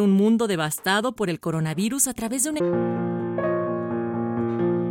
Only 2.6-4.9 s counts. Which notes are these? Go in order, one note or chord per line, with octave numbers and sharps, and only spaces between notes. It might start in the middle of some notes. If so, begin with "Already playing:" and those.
Already playing: F3 C5
A#2
F3
F3
C#5
F3 D#5
A#2
A#2
A#2
A#2
F3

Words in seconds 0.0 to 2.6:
un mundo devastado por el coronavirus a través de una